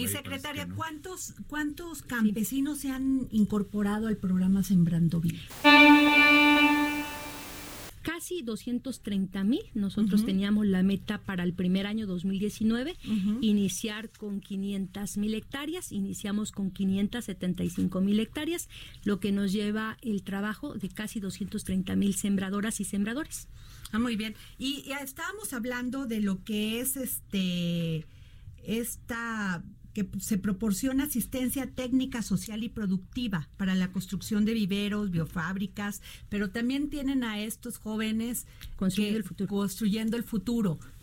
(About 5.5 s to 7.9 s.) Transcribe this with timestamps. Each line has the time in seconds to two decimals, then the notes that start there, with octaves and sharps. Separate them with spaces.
5.65 D4
6.07 D4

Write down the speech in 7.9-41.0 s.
Casi 230 mil. Nosotros teníamos la meta para el primer año 2019, iniciar con 500 mil hectáreas. Iniciamos con 575 mil hectáreas, lo que nos lleva el trabajo de casi 230 mil sembradoras y sembradores. Ah, muy bien. Y, estábamos hablando de lo que es este esta que se proporciona asistencia técnica, social y productiva para la construcción de viveros, biofábricas, pero también tienen a estos jóvenes construyendo el futuro. Construyendo el futuro.